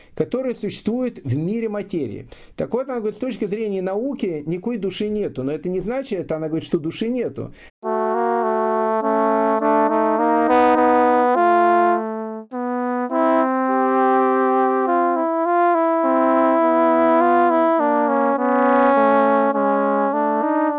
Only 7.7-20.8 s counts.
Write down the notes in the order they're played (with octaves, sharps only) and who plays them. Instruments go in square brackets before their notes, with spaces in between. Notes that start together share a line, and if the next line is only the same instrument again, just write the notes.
[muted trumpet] A3 [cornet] F#4
[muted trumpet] A#3
A3
[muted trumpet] A3 [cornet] C#4
[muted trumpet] A3 [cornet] D4
[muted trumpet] A3 [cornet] D#4
[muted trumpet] A#3 [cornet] D#4
[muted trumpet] B3
B3
[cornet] A3 [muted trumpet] F4
[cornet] B3
[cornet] C4 [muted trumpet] E4
[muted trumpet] G4
F4
E4
F4
E4
[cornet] C4
B3
[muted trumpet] F4
E4
[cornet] A#3 [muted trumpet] D4
[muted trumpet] C#4
[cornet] B3 [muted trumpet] C#4
[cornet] A3
[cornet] G#3 [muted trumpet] C#4
[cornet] A3 [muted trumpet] D4
[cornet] D#4